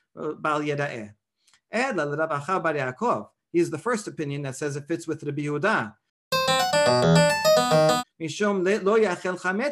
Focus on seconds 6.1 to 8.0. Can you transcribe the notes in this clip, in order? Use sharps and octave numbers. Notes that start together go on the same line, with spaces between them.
C5
C4
F#5
D4
B2
E2
D4
A5
D#5
B3
D#3
B3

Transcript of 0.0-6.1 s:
uh, bal yeda'eh. He's the first opinion that says it fits with Rabbi Yehuda.